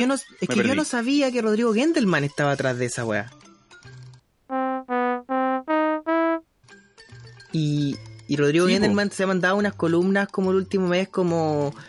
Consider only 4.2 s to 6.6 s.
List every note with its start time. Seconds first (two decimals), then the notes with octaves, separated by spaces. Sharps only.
4.51 C4
4.90 B3
5.29 C4
5.68 D#4
6.07 E4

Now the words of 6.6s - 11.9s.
Y, y Rodrigo Sí, po. Gendelman se ha mandado unas columnas como el último mes como,